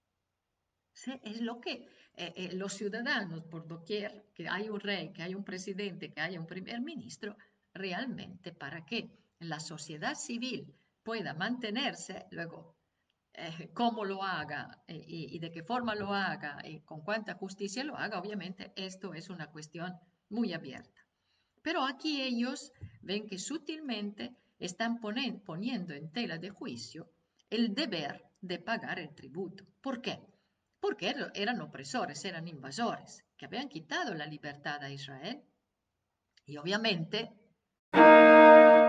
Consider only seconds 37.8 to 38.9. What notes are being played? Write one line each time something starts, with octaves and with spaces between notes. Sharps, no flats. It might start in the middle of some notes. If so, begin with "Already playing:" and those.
A#3 D#4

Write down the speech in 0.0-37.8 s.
Es lo que eh, los ciudadanos, por doquier que hay un rey, que hay un presidente, que haya un primer ministro, realmente para que la sociedad civil pueda mantenerse, luego cómo lo haga y, y, de qué forma lo haga y con cuánta justicia lo haga, obviamente esto es una cuestión muy abierta. Pero aquí ellos ven que sutilmente están poniendo en tela de juicio el deber de pagar el tributo. ¿Por qué? Porque eran opresores, eran invasores, que habían quitado la libertad a Israel. Y obviamente,